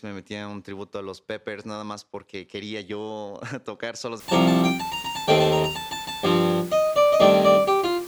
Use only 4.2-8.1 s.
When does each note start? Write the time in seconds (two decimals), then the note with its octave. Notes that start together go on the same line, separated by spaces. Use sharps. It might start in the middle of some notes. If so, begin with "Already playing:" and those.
4.28 A5
4.31 C2 C3 F3 A#5
4.47 A5
4.64 G5
4.80 A5
4.92 A#5
5.05 A#5
5.15 A5
5.28 D#2 D#3 A3 C4 G5
5.40 A5
5.52 A#5
5.64 A#5
5.75 A5
5.91 A5
6.07 A5
6.23 G2 F3 C4
6.72 D#5
6.96 D5
7.12 D#5
7.20 G2 D#3 A3 C4 D5
7.44 D5
7.67 G4
7.84 F4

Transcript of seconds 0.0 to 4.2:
Me metí a un tributo a los Peppers nada más porque quería yo tocar solos